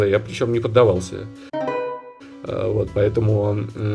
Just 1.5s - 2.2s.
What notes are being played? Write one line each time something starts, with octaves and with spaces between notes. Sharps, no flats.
D#4
C4
B4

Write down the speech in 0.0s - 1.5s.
Я причем не поддавался.